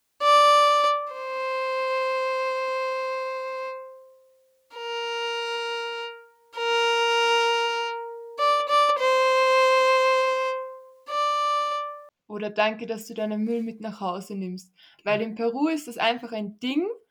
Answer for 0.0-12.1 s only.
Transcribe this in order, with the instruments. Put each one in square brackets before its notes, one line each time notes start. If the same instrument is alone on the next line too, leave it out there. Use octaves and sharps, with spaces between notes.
[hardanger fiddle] D5
C5
A#4
A#4
D5
D5
C5
D5